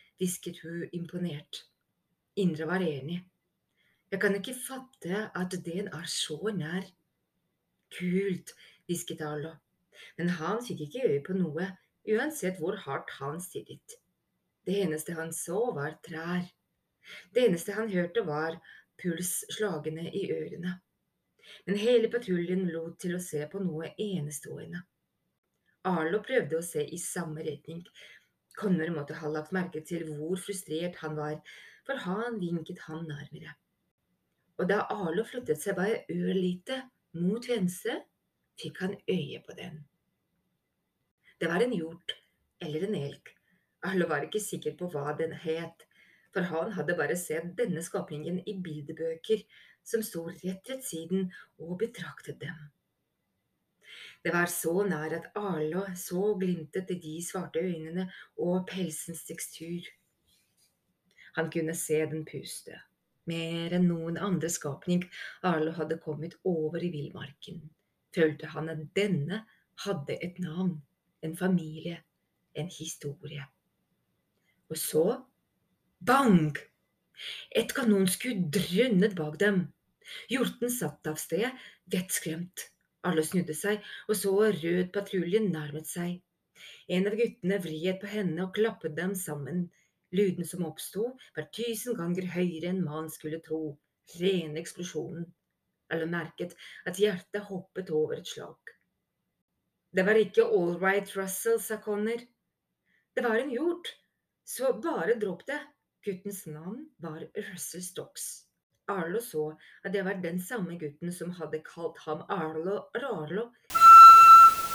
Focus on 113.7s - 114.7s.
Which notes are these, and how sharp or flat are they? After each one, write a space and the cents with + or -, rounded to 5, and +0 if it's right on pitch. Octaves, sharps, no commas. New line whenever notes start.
E6 +30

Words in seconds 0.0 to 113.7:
hvisket hun imponert. Indre var enig. Jeg kan ikke fatte at den er så nær. Kult, hvisket Arlo, men han fikk ikke øye på noe, uansett hvor hardt han stirret. Det eneste han så, var trær. Det eneste han hørte, var pulsslagene i ørene. Men hele patruljen lot til å se på noe enestående. Arlo prøvde å se i samme retning. Connor måtte ha lagt merke til hvor frustrert han var, for han vinket han nærmere. Og da Arlo flyttet seg bare ørlite, mot venstre fikk han øye på den. Det var en hjort eller en elg. Arlo var ikke sikker på hva den het, for han hadde bare sett denne skapningen i bildebøker som sto rett ved siden og betraktet dem. Det var så nær at Arlo så glimtet i de svarte øynene og pelsens tekstur. Han kunne se den puste mer enn noen andre skapning Arlo hadde kommet over i villmarken, følte han at denne hadde et navn, en familie, en historie. Og så bang! Et kanonskudd drønnet bak dem. Hjorten satt av sted, vettskremt. Alle snudde seg og så rød patruljen nærmet seg. En av guttene vred på henne og klappet dem sammen. Lyden som oppsto, var tusen ganger høyere enn man skulle tro. Rene eksplosjonen. Alle merket at hjertet hoppet over et slag. Det var ikke all right, Russell, sa Connor. Det var en hjort, så bare dropp det. Guttens navn var Russell Stocks. Arlo så at det var den samme gutten som hadde kalt ham Arlo Rarlo